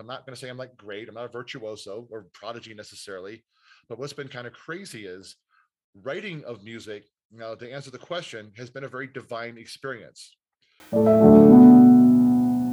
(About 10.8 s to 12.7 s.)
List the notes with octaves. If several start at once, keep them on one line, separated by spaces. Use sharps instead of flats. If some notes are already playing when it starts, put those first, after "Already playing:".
A2 A3 D5
E5
D2 D3 F#3 A3
B2 B3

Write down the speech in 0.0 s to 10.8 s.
I'm not going to say I'm like great. I'm not a virtuoso or prodigy necessarily, but what's been kind of crazy is writing of music. You know, to answer the question, has been a very divine experience.